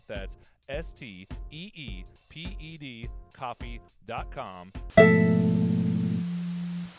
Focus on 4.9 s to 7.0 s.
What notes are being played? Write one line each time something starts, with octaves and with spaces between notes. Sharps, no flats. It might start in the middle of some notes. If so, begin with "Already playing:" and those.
G#2 B2 F3 A3 A4 E5